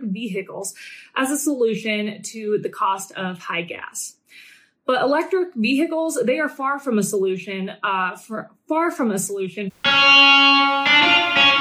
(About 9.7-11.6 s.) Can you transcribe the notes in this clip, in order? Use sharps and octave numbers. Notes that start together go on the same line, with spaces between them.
C#4
D4
F4
C#4